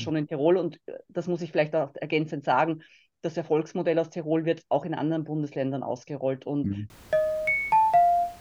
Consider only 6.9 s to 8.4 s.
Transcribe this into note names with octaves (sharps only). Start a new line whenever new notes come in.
D#5
C#7
A5
F5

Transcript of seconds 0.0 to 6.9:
schon in Tirol und äh, das muss ich vielleicht auch ergänzend sagen. Das Erfolgsmodell aus Tirol wird auch in anderen Bundesländern ausgerollt und mhm.